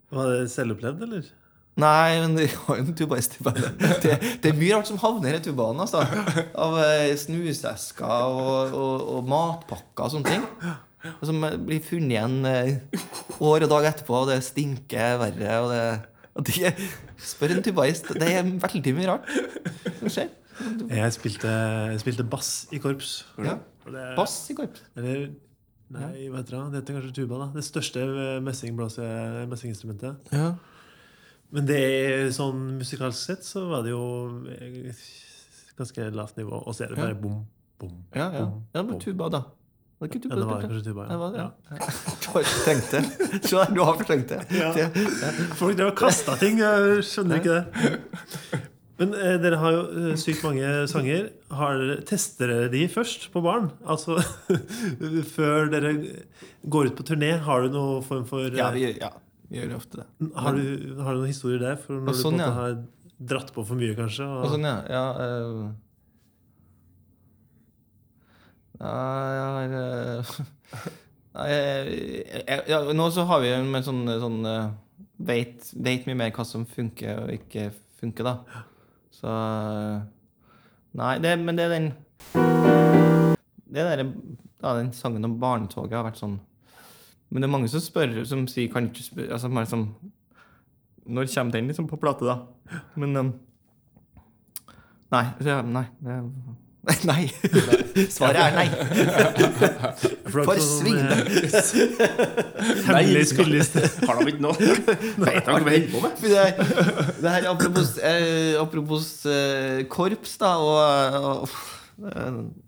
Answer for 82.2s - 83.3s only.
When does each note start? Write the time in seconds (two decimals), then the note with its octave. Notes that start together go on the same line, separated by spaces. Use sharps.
82.35 E3 B3 F#4 A#4
82.64 E3 A#3 D4 F#4 A#4
82.93 E3 A#3 D4 G4 A#4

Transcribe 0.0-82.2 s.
Var det selvopplevd, eller? Nei, men det har jo en tubaist. Det, det er mye rart som havner i tubaen. Altså. Av eh, snusesker og, og, og matpakker og sånne ting. Og som eh, blir funnet igjen eh, år og dag etterpå, og det stinker verre. Og det, og det Spør en tubaist. Det er veldig mye rart som skjer. Jeg spilte, jeg spilte bass i korps. Ja. Det- Bass i korps. Eller Nei, hva heter det? Det heter kanskje tuba. da Det største messinginstrumentet. Ja. Men det er sånn musikalsk sett så var det jo eh, ganske lavt nivå. Og så er det bare bom, bom, Ja, ja. bom, ja var tuba, da. Var det ikke Ja, det var kanskje tuba, ja. ja. Ja. Du har fortrengt det. Se der, du har fortrengt det. Ja. Folk drev og kasta ting. Jeg skjønner ikke det. Men eh, dere har jo eh, sykt mange sanger. Har tester dere de først på barn? Altså før dere går ut på turné? Har du noen form for eh, Ja, vi, gjør- ja, vi gjør ofte det. har, du, har du noen historier der? For når sånn, du på ja. har dratt på for mye, kanskje? Og, Og sånn, ja. ja eh, ja, jeg har eh, jeg, ja, nå så har vi jo sånn, sånn eh, vet, vet mye mer hva som funker og ikke funker, da. Så eh, Nei, det, men det er den